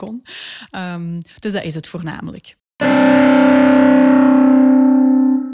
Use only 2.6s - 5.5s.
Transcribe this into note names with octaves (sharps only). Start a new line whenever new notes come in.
C4 D4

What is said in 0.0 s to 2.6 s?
kon. dus dat is het voornamelijk.